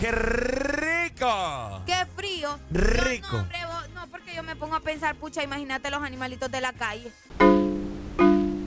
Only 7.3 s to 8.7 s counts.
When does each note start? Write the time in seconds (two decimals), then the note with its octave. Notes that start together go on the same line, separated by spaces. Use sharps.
7.40 G3 D4 F4 G#4 C5
8.19 G3 D4 F4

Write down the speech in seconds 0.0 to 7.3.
¡Qué rico! ¡Qué frío! Rico. No, hombre, vos- no, porque yo me pongo a pensar, pucha, imagínate los animalitos de la calle.